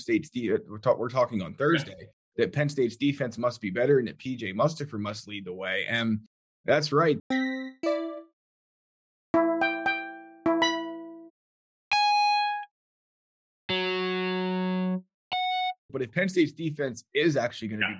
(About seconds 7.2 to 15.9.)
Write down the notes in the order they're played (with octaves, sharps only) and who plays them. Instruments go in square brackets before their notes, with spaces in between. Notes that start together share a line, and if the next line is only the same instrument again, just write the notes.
[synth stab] C4 A#6 B6
E4 D5
[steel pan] E4
G5
G5
E4
B5
[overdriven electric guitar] G#5
[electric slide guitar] F#3
F#5